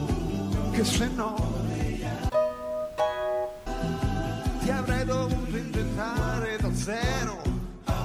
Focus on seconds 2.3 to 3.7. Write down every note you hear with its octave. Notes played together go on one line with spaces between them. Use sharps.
B3 D#5
F#4 B4 D#5 G#5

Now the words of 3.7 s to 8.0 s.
ti avrei dovuto inventare da zero